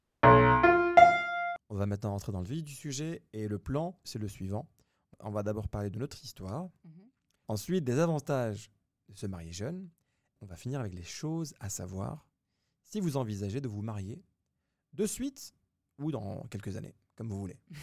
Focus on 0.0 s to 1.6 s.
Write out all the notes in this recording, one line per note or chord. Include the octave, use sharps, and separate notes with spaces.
B1
F4
F5